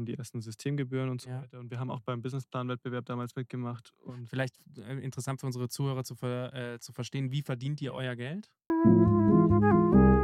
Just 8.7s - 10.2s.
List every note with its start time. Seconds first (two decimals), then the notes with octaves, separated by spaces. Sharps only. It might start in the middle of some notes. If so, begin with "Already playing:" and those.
Already playing: E4
8.84 A2 F3
9.06 G#2 F4
9.19 E4
9.27 E3 G#3 F4
9.49 G#2 F4
9.61 G#4
9.71 E3 G#3 F4
9.92 C2 G#4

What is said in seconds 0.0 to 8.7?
die ersten Systemgebühren und so Ja. weiter. Und wir haben auch beim Businessplan-Wettbewerb damals mitgemacht. Und Vielleicht äh, interessant für unsere Zuhörer zu, ver, äh, zu verstehen, wie verdient ihr euer Geld?